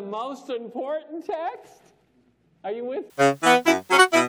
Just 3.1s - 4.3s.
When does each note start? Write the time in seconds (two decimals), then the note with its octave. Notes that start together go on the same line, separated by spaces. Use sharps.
3.19 C#3
3.42 E3 B3
3.66 F#2 E4
3.90 F#3 C#4
3.98 F#4
4.13 B2 E4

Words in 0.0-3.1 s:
most important text, are you with